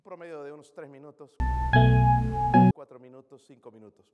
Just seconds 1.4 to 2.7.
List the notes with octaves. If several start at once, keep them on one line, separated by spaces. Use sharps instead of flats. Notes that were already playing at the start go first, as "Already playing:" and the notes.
Already playing: B1 B2 A5
B1 B2 A3 G#5
B2 F#3 G#5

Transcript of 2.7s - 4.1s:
cuatro minutos, cinco minutos,